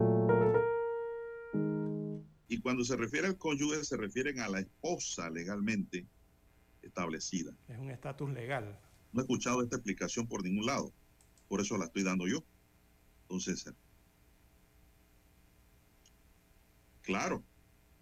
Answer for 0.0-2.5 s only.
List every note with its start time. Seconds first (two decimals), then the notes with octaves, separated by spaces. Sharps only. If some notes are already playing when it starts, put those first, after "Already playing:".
Already playing: A#2 F#3 A3
0.29 A#4
0.41 A4
0.54 A#4
1.53 D#3 G#3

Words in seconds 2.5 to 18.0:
Y cuando se refiere al cónyuge se refieren a la esposa legalmente establecida. Es un estatus legal. No he escuchado esta explicación por ningún lado. Por eso la estoy dando yo. Entonces, claro,